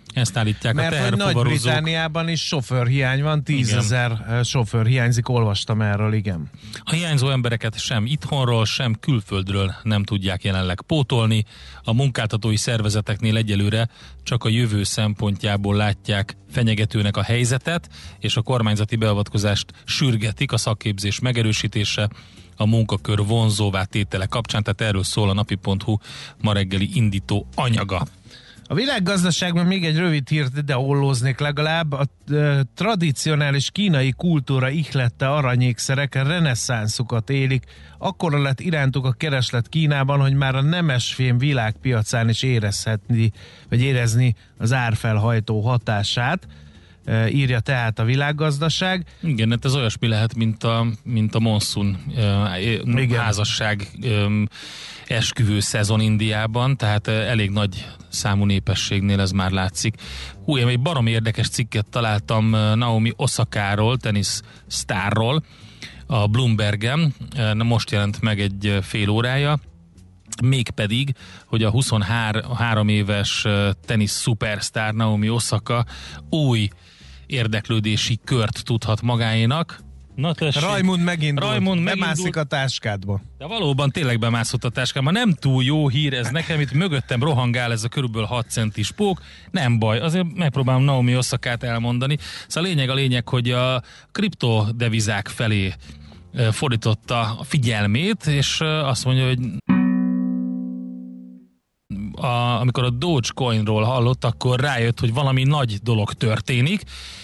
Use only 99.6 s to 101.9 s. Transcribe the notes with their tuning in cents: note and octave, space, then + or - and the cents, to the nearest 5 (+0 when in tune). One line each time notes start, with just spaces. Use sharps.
F#3 +20 B3 +25